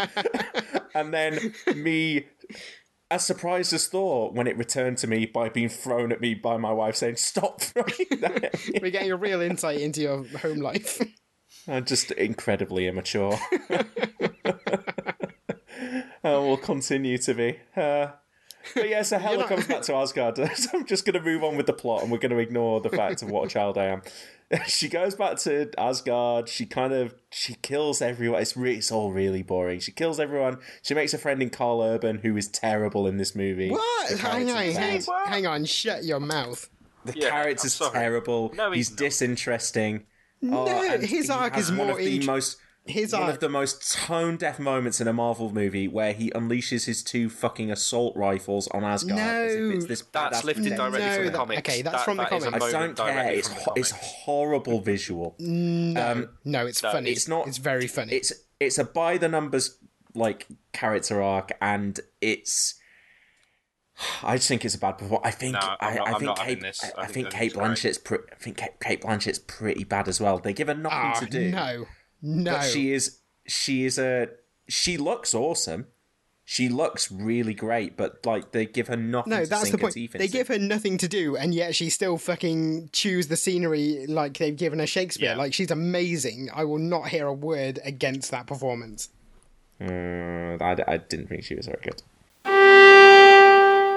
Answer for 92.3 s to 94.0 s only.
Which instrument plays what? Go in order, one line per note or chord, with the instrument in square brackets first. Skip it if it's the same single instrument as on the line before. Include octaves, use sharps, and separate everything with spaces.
[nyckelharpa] G4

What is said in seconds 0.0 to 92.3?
and then me, as surprised as Thor, when it returned to me by being thrown at me by my wife saying, Stop throwing that. We're getting a real insight into your home life. I'm just incredibly immature. and will continue to be. Uh, but yeah, so Hela not- comes back to Asgard. so I'm just going to move on with the plot and we're going to ignore the fact of what a child I am. she goes back to Asgard. She kind of she kills everyone. It's re- it's all really boring. She kills everyone. She makes a friend in Karl Urban who is terrible in this movie. what? Hang on, hang, bad. hang on, shut your mouth. The Yeah, character's terrible. No, he's, he's disinteresting. No, Oh, his arc has is one more of the int- most his one arc- of the most tone deaf moments in a Marvel movie where he unleashes his two fucking assault rifles on Asgard. as if No. it's this That's badass lifted movie. directly No, from the that- comics. okay, that's That- from the that is comics. I don't care. It's ho- it's horrible visual. No, um, no, it's no, funny. It's not. It's very funny. It's it's a by the numbers like character arc, and it's. I just think it's a bad performance. I think No, I'm not- I think Cate. this. I, I I think- think I think Cate. Blanchett's. Pre- I think Cate, Cate Blanchett's pretty bad as well. They give her nothing Ah, to do. no, no. But she is she is a she looks awesome. She looks really great, but like they give her nothing No, to that's sink the point. They give her nothing to do, and yet she still fucking chews the scenery like they've given her Shakespeare. Yeah. Like she's amazing. I will not hear a word against that performance. Mm, I, I didn't think she was very good.